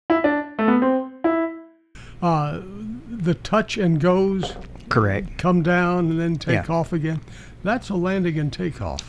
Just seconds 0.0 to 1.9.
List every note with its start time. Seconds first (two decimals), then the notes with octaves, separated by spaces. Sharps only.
0.10 E4
0.24 D4
0.59 A3
0.68 B3
0.82 C4
1.24 E4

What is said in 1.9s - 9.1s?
Uh, the touch and goes Correct. come down and then take Yeah. off again. That's a landing and takeoff.